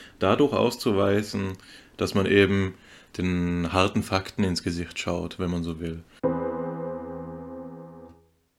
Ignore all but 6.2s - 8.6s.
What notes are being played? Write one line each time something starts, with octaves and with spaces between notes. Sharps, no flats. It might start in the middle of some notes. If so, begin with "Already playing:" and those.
E2 C4 B4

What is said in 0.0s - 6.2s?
dadurch auszuweisen, dass man eben den harten Fakten ins Gesicht schaut, wenn man so will.